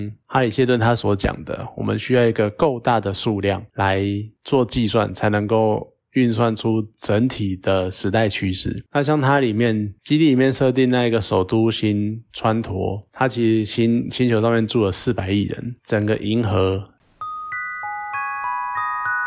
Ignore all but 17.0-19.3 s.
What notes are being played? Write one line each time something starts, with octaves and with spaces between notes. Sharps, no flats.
D#6
F#6 B6
G#5
C#6 G#6 D#7
B5
D#6 A#6
F#6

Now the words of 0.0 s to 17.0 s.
哈里谢顿他所讲的，我们需要一个够大的数量来做计算，才能够。运算出整体的时代趋势。那像它里面基地里面设定那一个首都星川陀，它其实星星球上面住了四百亿人，整个银河。